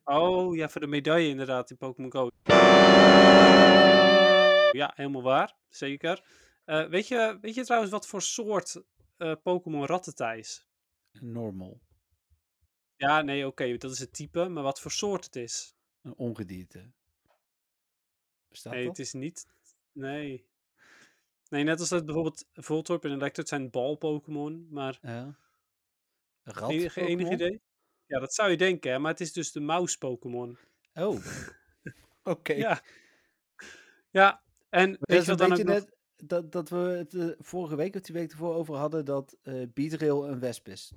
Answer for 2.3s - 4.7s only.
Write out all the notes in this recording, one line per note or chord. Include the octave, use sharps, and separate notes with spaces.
F2 A#2 E3 F#3 G3 C#4 D5